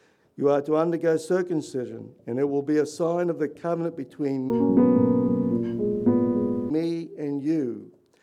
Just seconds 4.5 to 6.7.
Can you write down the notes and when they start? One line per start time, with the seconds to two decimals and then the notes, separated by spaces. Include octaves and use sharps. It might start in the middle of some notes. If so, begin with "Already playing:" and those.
Already playing: B2 A#3
4.60 C#4
4.68 F#3 A#3
4.77 B3
4.96 B2 A#3
5.24 F#3 A#3
5.51 A#2
5.78 G#3
6.06 A#2 B3
6.33 G#3